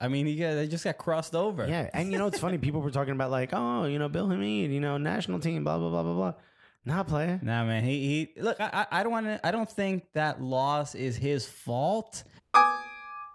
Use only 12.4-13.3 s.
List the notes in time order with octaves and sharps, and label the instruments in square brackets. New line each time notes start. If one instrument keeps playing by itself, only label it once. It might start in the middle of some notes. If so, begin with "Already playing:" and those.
[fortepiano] G#5 D6 D#6